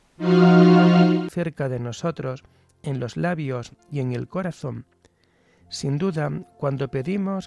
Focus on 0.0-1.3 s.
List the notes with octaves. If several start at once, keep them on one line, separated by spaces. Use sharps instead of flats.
F3 D#4 F4 F#4 F6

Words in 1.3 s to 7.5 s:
cerca de nosotros, en los labios y en el corazón. Sin duda, cuando pedimos